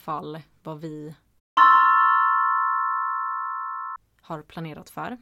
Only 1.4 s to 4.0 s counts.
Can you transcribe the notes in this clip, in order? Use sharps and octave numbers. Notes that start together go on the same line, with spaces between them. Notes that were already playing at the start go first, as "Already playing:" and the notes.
A#5 C6 C#6 E6 F6 A6